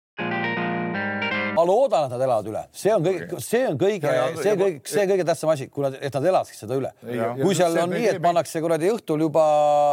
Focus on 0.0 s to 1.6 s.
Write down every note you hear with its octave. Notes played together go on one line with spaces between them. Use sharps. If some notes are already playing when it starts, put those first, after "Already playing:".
A#2 F3 G#3 G#4
G4
A#4
A#2 F3 G#3
G#2 G3
A#4
G#2 G3 C5